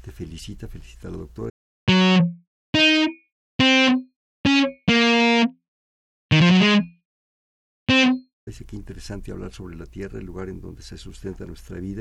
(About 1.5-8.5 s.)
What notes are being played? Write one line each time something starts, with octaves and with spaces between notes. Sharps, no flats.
F#3
D#4
C4
C#4
A#3
D#3
F3
F#3
G#3
C4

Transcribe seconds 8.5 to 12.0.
Dice que interesante hablar sobre la tierra, el lugar en donde se sustenta nuestra vida